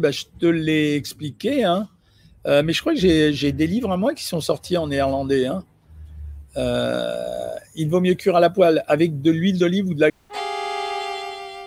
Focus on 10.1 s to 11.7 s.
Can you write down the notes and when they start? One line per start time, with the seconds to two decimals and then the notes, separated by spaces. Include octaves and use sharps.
10.32 G4 G#4 F5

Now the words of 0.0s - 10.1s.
Ben, Je te l'ai expliqué, hein. euh, mais je crois que j'ai des livres à moi qui sont sortis en néerlandais. Hein. Euh, il vaut mieux cuire à la poêle avec de l'huile d'olive ou de la